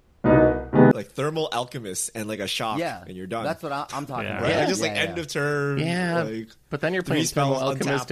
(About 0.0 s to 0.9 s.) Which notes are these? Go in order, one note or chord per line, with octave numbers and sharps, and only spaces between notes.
C2 B2 B3 D#4
C3 D#3 G#3 B3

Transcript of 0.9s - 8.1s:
Like thermal alchemist and like a shock, yeah, and you're done. That's what I, I'm talking Yeah. about. right. Yeah. just like yeah, end of turn. Yeah, like, but then you're playing Thermal spells Alchemist untap.